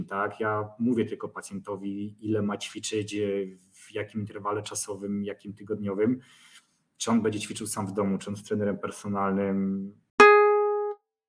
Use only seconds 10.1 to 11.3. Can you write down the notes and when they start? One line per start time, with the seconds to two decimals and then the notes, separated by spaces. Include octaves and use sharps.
10.20 G#4